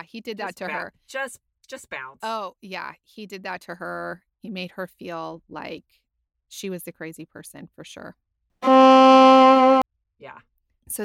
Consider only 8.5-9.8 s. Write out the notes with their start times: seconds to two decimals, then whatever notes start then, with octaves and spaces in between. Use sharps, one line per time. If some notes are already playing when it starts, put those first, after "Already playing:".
8.67 C4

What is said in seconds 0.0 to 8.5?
he did that Just to her. Just just bounce. Oh, yeah, he did that to her. He made her feel like she was the crazy person for sure.